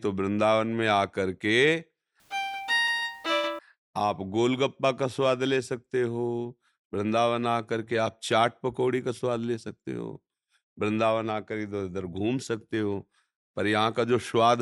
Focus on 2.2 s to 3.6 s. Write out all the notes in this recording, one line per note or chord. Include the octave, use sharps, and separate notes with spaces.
G5
A#5
E4 D5